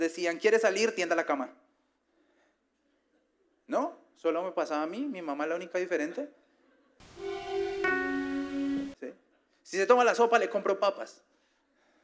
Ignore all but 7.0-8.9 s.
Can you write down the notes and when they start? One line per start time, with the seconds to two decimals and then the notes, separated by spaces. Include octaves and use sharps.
7.14 F4 G4 F#5
7.84 C#4 F#4